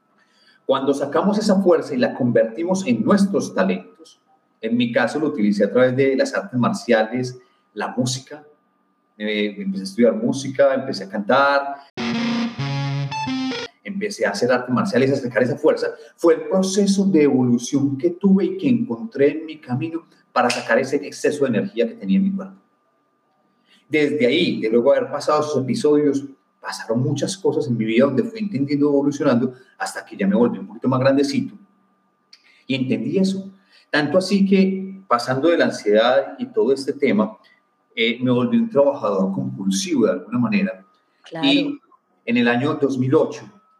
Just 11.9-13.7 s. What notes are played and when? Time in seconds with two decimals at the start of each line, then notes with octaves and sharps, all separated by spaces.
11.98 A#3 F#4
12.14 A#3 C4
12.59 C#3
13.12 A5
13.27 C4
13.51 A#4 B4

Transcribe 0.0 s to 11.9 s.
Cuando sacamos esa fuerza y la convertimos en nuestros talentos, en mi caso lo utilicé a través de las artes marciales, la música. Eh, empecé a estudiar música, empecé a cantar,